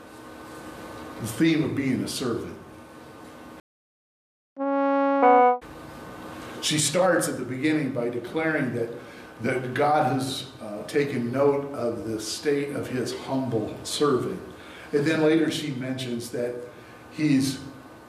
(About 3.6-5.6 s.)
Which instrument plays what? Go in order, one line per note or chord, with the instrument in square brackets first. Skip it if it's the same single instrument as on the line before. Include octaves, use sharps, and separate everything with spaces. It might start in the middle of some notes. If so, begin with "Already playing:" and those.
[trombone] C#4
[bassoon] B3